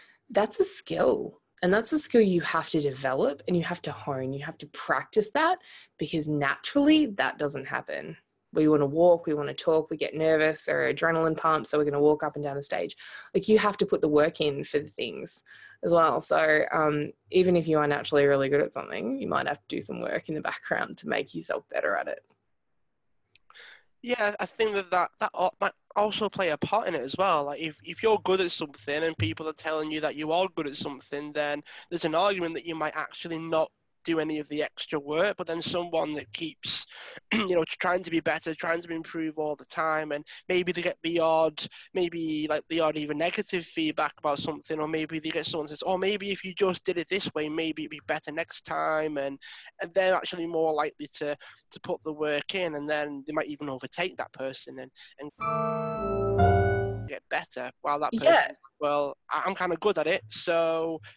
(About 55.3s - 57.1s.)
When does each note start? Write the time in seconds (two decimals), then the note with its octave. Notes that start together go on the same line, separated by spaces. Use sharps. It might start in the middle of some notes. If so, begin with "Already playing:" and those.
55.41 D#3 A3 D6 E6
55.99 A1 G3
56.38 F#2 F5 F#5